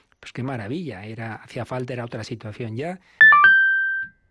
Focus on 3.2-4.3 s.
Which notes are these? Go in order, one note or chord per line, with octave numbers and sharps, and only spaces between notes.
A6
D6
G6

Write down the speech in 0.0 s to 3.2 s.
pues qué maravilla, era, hacía falta, era otra situación ya,